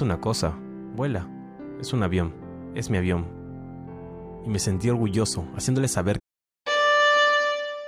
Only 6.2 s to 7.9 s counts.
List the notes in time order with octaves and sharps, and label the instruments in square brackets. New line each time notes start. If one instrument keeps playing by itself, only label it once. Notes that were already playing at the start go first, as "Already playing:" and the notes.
[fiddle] D5